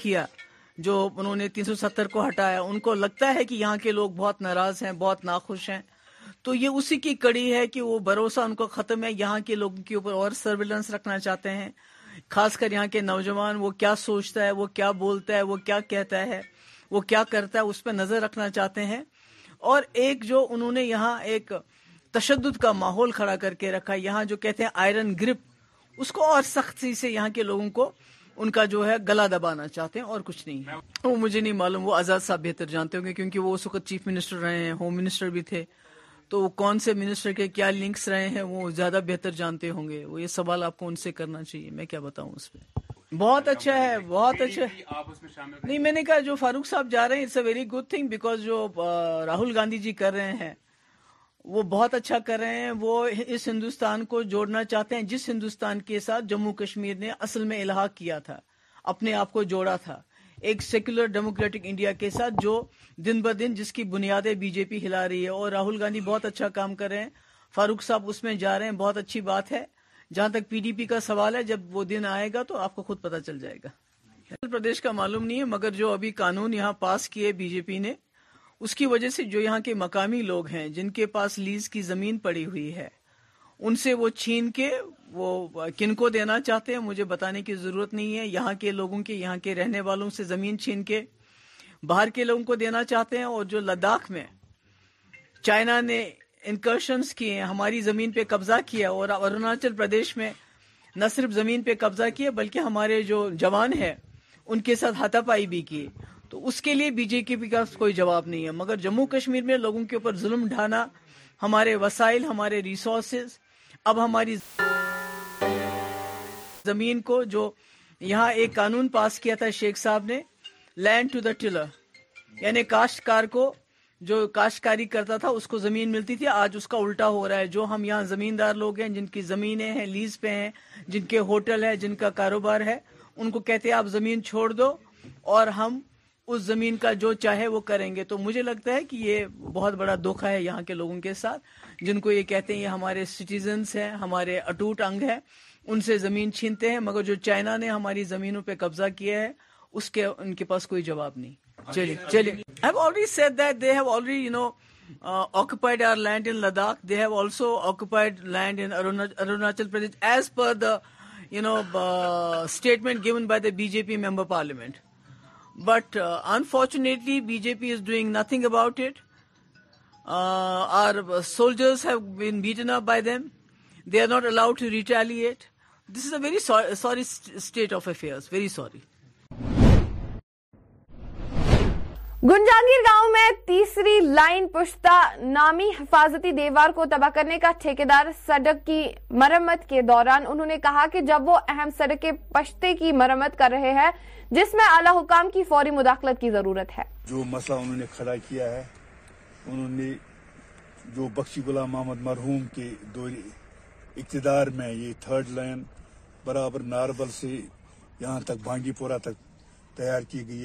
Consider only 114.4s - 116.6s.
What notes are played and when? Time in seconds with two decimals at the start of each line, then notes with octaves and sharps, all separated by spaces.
114.59 F#3 G4 G#4 B5 F6 A6
115.41 G2 G#3 G4 B4 D5 A#6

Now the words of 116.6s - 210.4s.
زمین کو جو یہاں ایک قانون پاس کیا تھا شیخ صاحب نے لینڈ ٹو دا ٹلر یعنی کاشتکار کو جو کاشتکاری کرتا تھا اس کو زمین ملتی تھی آج اس کا الٹا ہو رہا ہے جو ہم یہاں زمیندار لوگ ہیں جن کی زمینیں ہیں لیز پہ ہیں جن کے ہوٹل ہیں جن کا کاروبار ہے ان کو کہتے ہیں آپ زمین چھوڑ دو اور ہم اس زمین کا جو چاہے وہ کریں گے تو مجھے لگتا ہے کہ یہ بہت بڑا دکھا ہے یہاں کے لوگوں کے ساتھ جن کو یہ کہتے ہیں یہ ہمارے سٹیزنس ہیں ہمارے اٹوٹ انگ ہیں ان سے زمین چھینتے ہیں مگر جو چائنا نے ہماری زمینوں پہ قبضہ کیا ہے اس کے ان کے پاس کوئی جواب نہیں چلیے چلیے occupied our land in Ladakh they have also occupied land Arunachal Pradesh as per the you know statement given by the B J P member parliament But uh, unfortunately, BJP is doing nothing about it. Uh, our soldiers have been beaten up by them. They are not allowed to retaliate. This is a very sorry state of affairs, very sorry. Ganjangir گاؤں میں تیسری line پشتہ نامی حفاظتی دیوار کو تباہ کرنے کا ٹھیکیدار سڑک کی مرمت کے دوران انہوں نے کہا کہ جب وہ اہم سڑک کے پشتے کی مرمت کر رہے ہیں جس میں اعلی حکام کی فوری مداخلت کی ضرورت ہے جو مسئلہ انہوں نے کھڑا کیا ہے انہوں نے جو بخشی غلام محمد مرہوم کے اقتدار میں یہ تھرڈ لائن برابر ناربل سے یہاں تک بانگی پورا تک تیار کی گئی